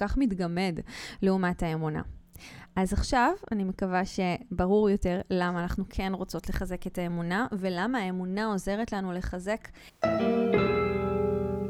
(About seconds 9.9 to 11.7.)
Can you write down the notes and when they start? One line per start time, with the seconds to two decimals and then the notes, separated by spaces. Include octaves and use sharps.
10.04 E2 A2 E5
10.20 G3 A#3
10.54 B1 E2 G3 G#4 E6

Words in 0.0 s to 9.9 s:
כך מתגמד לעומת האמונה. אז עכשיו אני מקווה שברור יותר למה אנחנו כן רוצות לחזק את האמונה, ולמה האמונה עוזרת לנו לחזק